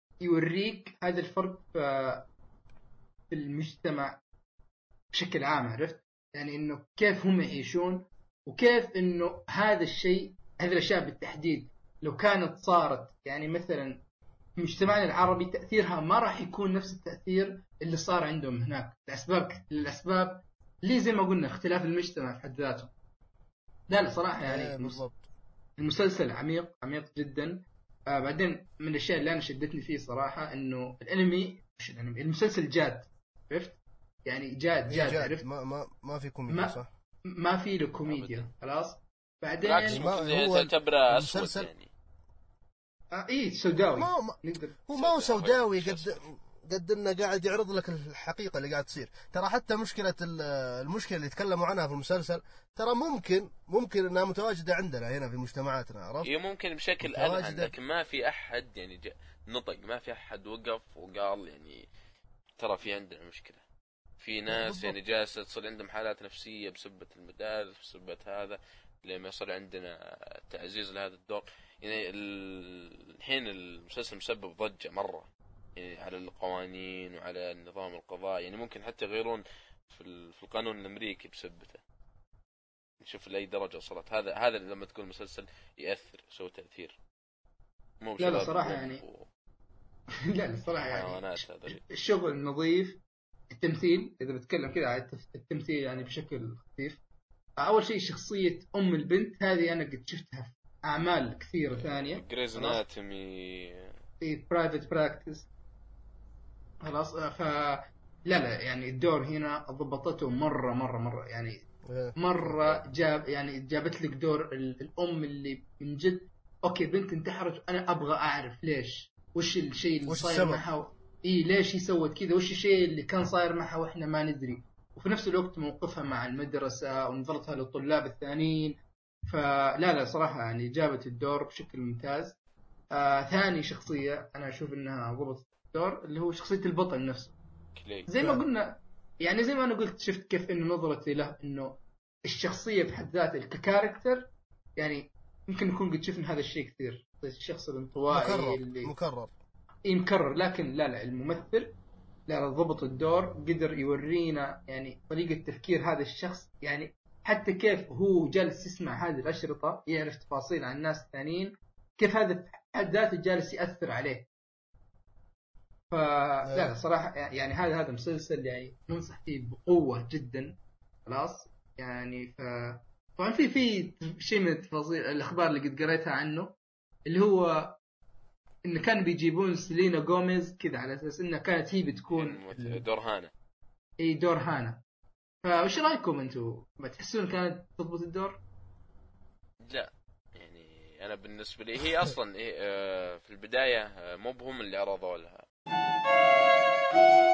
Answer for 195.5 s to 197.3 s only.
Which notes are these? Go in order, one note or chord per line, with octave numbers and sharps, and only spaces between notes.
F#5 A5
C#5 E5 F5
F4 E5 F#5